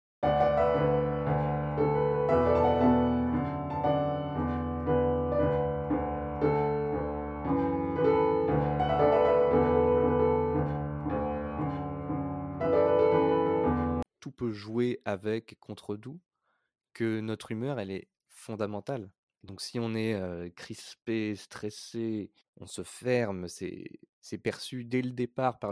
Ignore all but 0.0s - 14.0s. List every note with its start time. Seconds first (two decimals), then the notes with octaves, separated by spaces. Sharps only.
0.23 D2 D3 D5 F#5
0.40 D5 F#5
0.57 B4 E5
0.74 D2 D3 B4
1.26 D2 D3
1.78 D2 D3 A4
1.94 B4
2.12 B4
2.29 E2 B2 B4 E5
2.46 A4 D5
2.55 A5
2.63 D5 F#5
2.80 E2 B2 E5 A5
3.33 F#2 D3
3.70 A5
3.84 F#2 D3 D5 F#5
4.35 E2 D3
4.86 E2 D3 B4
5.32 D5
5.39 D2 D3 B4
5.90 D2 D3
6.41 D2 D3 A4
6.92 D2 D3
7.45 F#2 E3
7.96 F#2 E3 B4
8.04 A4
8.13 B4
8.48 D2 D3
8.80 F#5
8.89 E5
8.99 D2 D3 A4 D5
9.12 B4 E5
9.25 B4 E5
9.38 B4
9.51 E2 D3 A4
9.62 B4
9.74 A4
9.85 B4
9.96 A4
10.02 E2 D3
10.08 B4
10.19 A4
10.54 D2 D3
11.05 D2 D3
11.57 F#2 D3
12.08 F#2 D3
12.60 F#2 E3 B4 E5
12.73 A4 D5
12.86 B4
12.99 A4
13.11 F#2 E3 B4
13.29 B4
13.46 A4
13.64 E2 D3